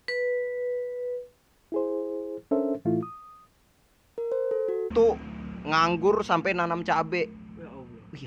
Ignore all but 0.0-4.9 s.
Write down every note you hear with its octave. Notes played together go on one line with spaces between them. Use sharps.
B4
E4 G#4 C5
C#4 D4 A4 A#4 C5 E5
A2 E3 A3 E4 F4
D#6
A#4
C5
A4
F#4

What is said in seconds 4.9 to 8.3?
itu nganggur sampai nanam cabe. Ya. Wih